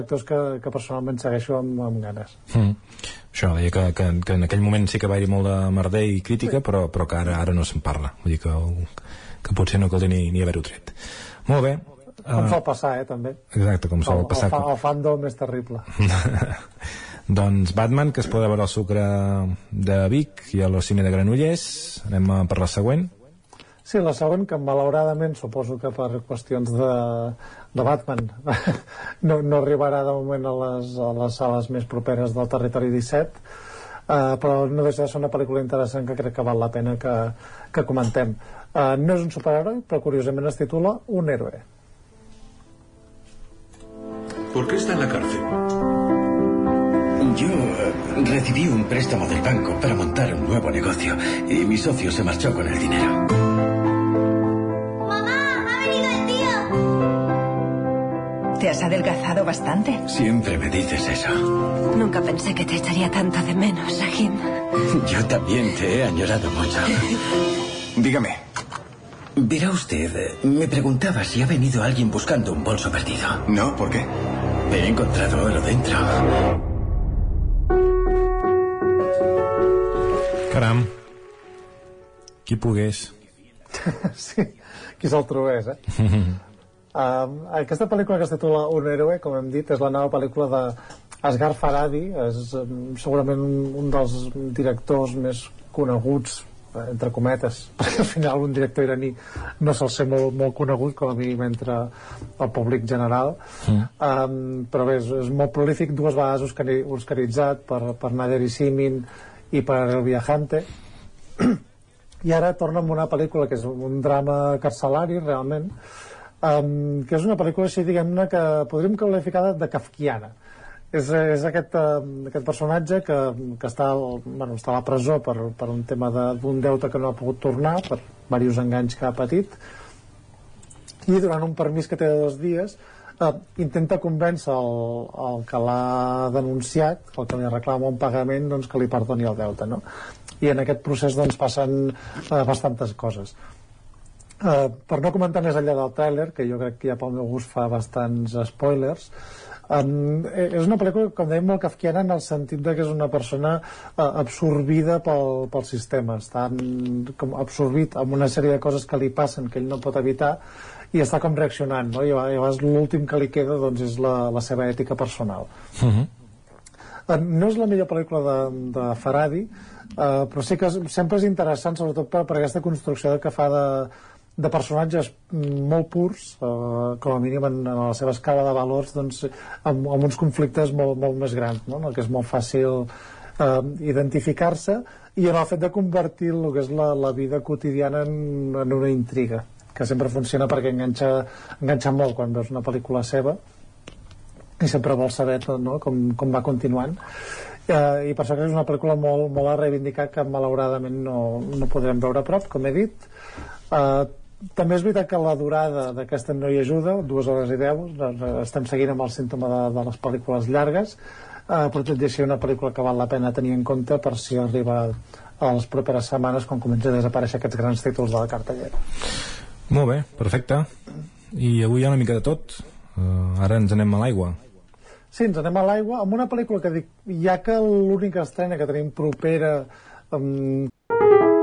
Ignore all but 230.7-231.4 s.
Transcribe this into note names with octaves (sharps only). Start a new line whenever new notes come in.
A#4
G#4
G4
E4 G#4